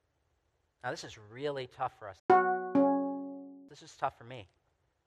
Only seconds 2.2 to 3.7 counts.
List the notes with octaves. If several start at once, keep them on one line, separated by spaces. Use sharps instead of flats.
F#4
C#4